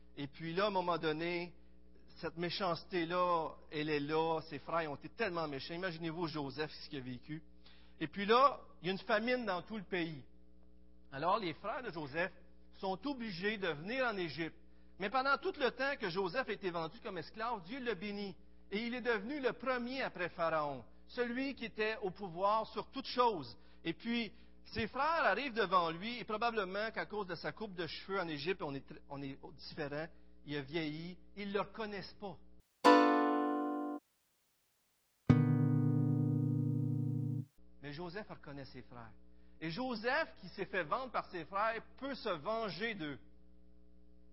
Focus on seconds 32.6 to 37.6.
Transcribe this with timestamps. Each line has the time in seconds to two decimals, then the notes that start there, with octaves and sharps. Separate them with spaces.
32.84 B3 D4 F4 A4 B4
35.29 A#2 D3 D#3 B3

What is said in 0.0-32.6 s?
Et puis là, à un moment donné, cette méchanceté-là, elle est là. Ses frères ont été tellement méchants. Imaginez-vous Joseph, ce qu'il a vécu. Et puis là, il y a une famine dans tout le pays. Alors, les frères de Joseph sont obligés de venir en Égypte. Mais pendant tout le temps que Joseph a été vendu comme esclave, Dieu l'a béni. Et il est devenu le premier après Pharaon, celui qui était au pouvoir sur toutes choses. Et puis, ses frères arrivent devant lui, et probablement qu'à cause de sa coupe de cheveux en Égypte, on est, on est différent, il a vieilli, ils ne le reconnaissent pas.